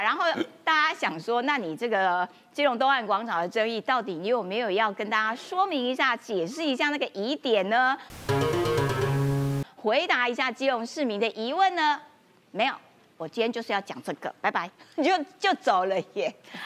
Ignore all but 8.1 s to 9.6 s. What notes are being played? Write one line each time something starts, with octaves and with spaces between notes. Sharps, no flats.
C#3
D#3
F3
D#3
C#3
C3
C#3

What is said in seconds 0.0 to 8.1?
然后大家想说，那你这个金融东岸广场的争议，到底你有没有要跟大家说明一下、解释一下那个疑点呢？